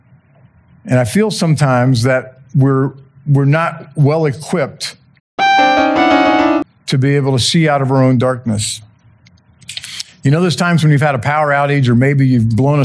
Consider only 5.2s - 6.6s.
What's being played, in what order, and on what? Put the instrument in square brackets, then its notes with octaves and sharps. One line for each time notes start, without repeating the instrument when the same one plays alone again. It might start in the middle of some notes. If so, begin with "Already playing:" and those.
[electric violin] G5
[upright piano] C4 D4
C#4 D#4
[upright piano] D4 E4 [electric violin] F#5
[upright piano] C#4 D#4
C#4 D#4
D4 E4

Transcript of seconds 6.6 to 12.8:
to be able to see out of our own darkness. You know, there's times when you've had a power outage, or maybe you've blown a